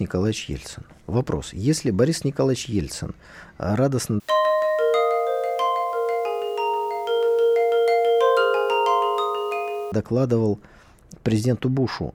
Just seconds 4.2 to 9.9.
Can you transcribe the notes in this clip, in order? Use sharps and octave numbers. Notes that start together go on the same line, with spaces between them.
D#5 C6
D#5
D#5
A#4
F5 D#6
F5
C5
F5
F5 C6
F5
A#4
F5
G#4 G#5
G#4
G#4 A#5
G#4
F5
A#4
A#4
A#4
F5
A#4
F5
A#4
C5 C6
G#4 F6
G#4 G#5
G#4 A#5
F5 C6
G#4
G#4 D#6
G#4
F5 D#7
G#4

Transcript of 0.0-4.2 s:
Николаевич Ельцин. Вопрос. Если Борис Николаевич Ельцин радостно